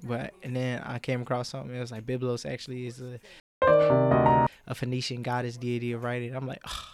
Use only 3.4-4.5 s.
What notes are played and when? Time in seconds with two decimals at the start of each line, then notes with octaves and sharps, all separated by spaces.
3.62 C5
3.67 D#3 D5
3.90 C3
4.11 D2 D#5
4.26 A#5